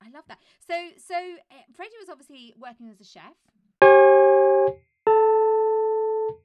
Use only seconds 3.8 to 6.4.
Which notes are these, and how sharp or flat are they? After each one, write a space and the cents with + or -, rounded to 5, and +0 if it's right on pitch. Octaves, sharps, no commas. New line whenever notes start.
G4 -15 C#5 -45 G#5 -20
A4 -15 A5 +15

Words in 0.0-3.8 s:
I love that. So, so uh, Freddy was obviously working as a chef.